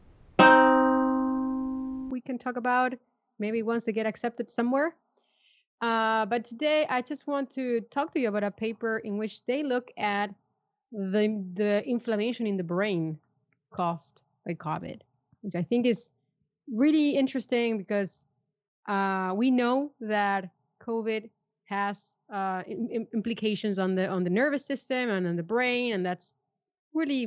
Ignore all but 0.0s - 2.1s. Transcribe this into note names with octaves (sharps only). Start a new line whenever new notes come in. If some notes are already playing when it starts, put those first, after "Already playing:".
C4 D#4